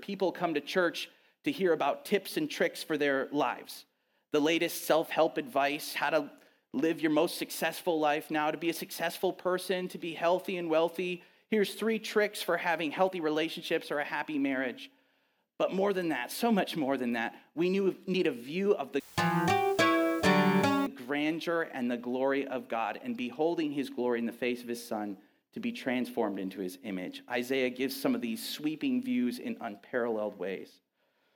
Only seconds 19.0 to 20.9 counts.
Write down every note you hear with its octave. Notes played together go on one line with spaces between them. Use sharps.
E3 F3
F#4 G4
E4 B4 C#5
D3 F#3 G3
C#4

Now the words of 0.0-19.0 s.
People come to church to hear about tips and tricks for their lives, the latest self help advice, how to live your most successful life now, to be a successful person, to be healthy and wealthy. Here's three tricks for having healthy relationships or a happy marriage. But more than that, so much more than that, we need a view of the